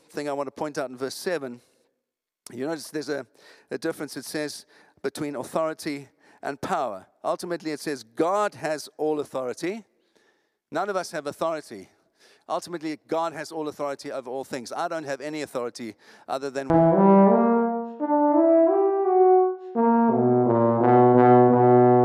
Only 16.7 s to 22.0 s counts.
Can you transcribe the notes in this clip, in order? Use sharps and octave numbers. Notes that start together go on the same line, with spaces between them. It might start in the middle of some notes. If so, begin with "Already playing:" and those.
Already playing: E3
G3
A#3
D4
E4
G4
F#4
A#3
B2
A#2
B2
B2
B2